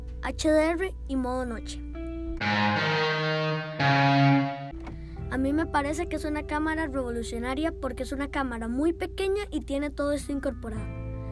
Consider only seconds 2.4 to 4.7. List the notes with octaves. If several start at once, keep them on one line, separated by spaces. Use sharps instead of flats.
G#2
D#3
C#3